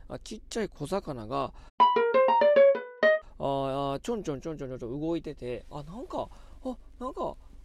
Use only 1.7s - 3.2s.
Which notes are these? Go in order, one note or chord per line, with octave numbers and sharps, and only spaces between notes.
B5
A#4
C5
A#5
D5
C#5
B4
D#5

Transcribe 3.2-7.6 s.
あちょんちょんちょんちょんちょんちょん動いてて、あ、なんか、あ、なんか、